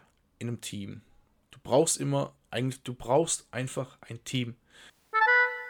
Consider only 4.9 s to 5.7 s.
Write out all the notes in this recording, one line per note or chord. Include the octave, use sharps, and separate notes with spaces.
A4
A5
B4